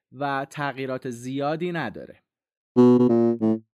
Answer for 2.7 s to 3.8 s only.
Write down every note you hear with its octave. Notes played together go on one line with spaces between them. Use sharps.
B2
B2
A#2
A2